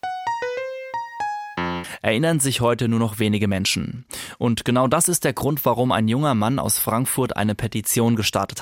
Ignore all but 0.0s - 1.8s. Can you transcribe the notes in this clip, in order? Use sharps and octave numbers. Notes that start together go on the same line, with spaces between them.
F#5
A#5
B4
C5
A#5
G#5
F2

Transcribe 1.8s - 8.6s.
erinnern sich heute nur noch wenige Menschen. Und genau das ist der Grund, warum ein junger Mann aus Frankfurt eine Petition gestartet